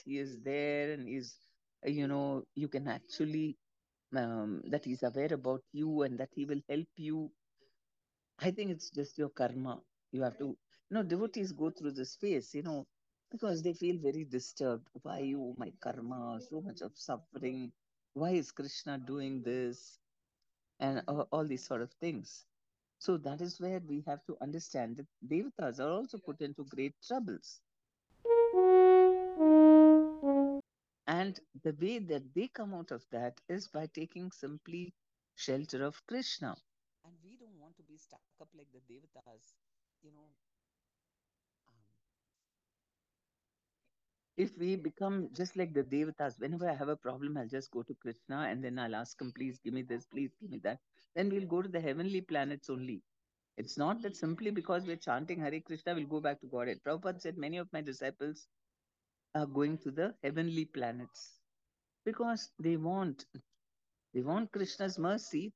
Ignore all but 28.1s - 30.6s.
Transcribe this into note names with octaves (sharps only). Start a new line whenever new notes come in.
A#4
F#4
D#4
C#4